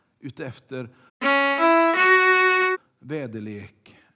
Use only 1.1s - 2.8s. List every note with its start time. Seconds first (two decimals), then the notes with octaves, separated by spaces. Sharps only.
1.22 C#4
1.59 E4
1.96 F#4